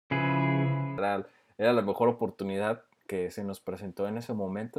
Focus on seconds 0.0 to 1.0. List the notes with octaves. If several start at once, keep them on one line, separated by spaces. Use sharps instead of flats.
C#3 F3 E4 G#4 B4